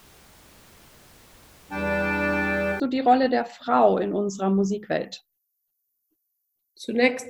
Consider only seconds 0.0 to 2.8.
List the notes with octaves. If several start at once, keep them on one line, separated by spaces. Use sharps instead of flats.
E2 G3 D4 G5 A5